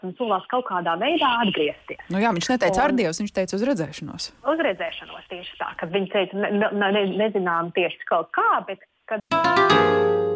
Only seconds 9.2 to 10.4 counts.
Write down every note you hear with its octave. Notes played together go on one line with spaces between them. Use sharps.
E4
F4
G4
G2 F3 A#3 G#4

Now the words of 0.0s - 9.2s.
un solās kaut kādā veidā atgriezties. Nu jā, viņš neteica un, ar Dievu, viņš teica uz redzēšanos. Uz redzēšanos tieši tā, ka viņš teica, ne, ne, ne, nezinām tieši kaut kā, bet ka